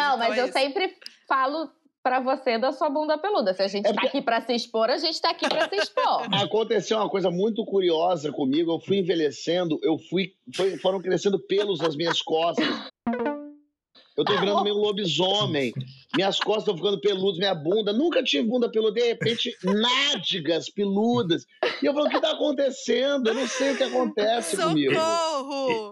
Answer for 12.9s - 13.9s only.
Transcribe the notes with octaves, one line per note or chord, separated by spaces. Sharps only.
A#3
B4
A#3
D4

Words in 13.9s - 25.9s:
Eu tô virando meio lobisomem. Minhas costas estão ficando peludas, minha bunda. Nunca tive bunda peluda. De repente, nádegas peludas. E eu falo, o que tá acontecendo? Eu não sei o que acontece comigo. Socorro!